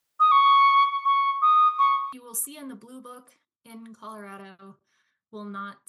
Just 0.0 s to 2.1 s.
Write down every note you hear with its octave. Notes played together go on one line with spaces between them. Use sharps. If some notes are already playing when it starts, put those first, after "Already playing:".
D#6
C#6
C#6
D#6
C#6